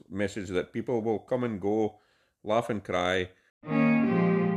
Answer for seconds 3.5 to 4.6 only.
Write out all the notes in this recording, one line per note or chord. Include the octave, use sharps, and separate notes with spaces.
D#3 A#3 C#4
A#2 F3 G#3 G4